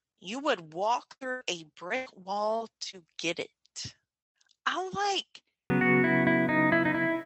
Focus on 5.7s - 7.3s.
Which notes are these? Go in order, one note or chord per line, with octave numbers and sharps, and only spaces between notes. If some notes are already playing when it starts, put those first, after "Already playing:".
Already playing: C#3 F#3 B3
F#4
E4
E4
D#4
E4
D#4
E4